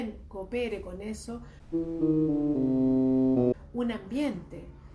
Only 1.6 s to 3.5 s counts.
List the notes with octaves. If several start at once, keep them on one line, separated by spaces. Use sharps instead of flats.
E3
D#3
D3
C3
B2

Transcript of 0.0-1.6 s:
coopere con eso,